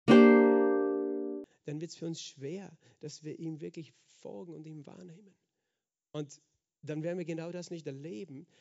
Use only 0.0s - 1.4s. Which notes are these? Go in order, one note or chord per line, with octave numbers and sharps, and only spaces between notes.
A#3 D4 G4 C5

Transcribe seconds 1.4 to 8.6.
dann wird es für uns schwer, dass wir ihm wirklich folgen und ihm wahrnehmen. Und dann werden wir genau das nicht erleben.